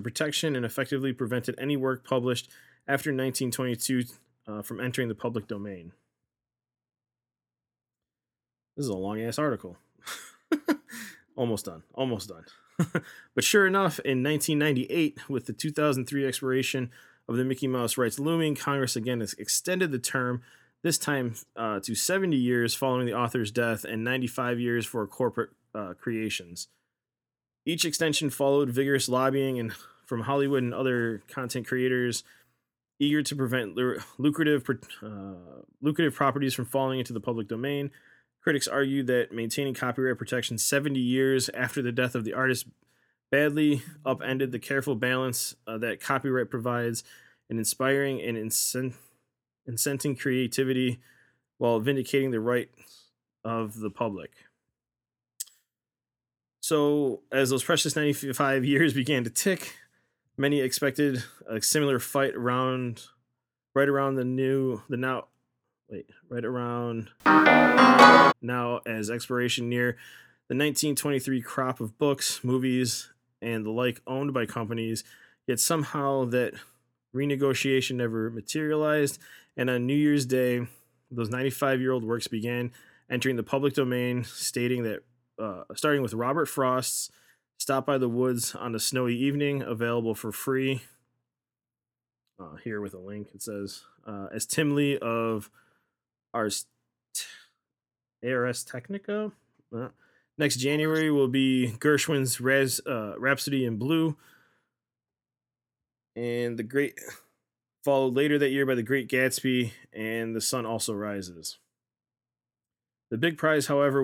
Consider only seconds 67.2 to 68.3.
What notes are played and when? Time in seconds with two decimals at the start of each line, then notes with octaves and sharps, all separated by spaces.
67.26 D#3 G3 B3 D#4
67.46 D#2 B3 D4
67.78 C#3 G3 A#3 C4
67.99 E2 C#4 G#4 B4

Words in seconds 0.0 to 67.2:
of protection and effectively prevented any work published after 1922 uh, from entering the public domain. This is a long ass article. almost done. Almost done. but sure enough, in 1998, with the 2003 expiration of the Mickey Mouse rights looming, Congress again has extended the term, this time uh, to 70 years following the author's death and 95 years for corporate uh, creations. Each extension followed vigorous lobbying and from Hollywood and other content creators eager to prevent lucrative uh, lucrative properties from falling into the public domain. Critics argue that maintaining copyright protection 70 years after the death of the artist badly upended the careful balance uh, that copyright provides in inspiring and incent- incenting creativity while vindicating the right of the public. So, as those precious 95 years began to tick, many expected a similar fight around right around the new the now wait, right around